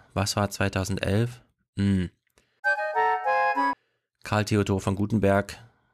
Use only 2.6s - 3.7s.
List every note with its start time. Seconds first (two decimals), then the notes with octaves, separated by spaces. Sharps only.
2.64 D5 G#5 G6
2.76 D#5 G#5
2.94 A4 F#5 A#5
3.25 C5 F5 G#5
3.55 C#4 G#4 B5 G#6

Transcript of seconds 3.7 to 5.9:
Karl Theodor von Gutenberg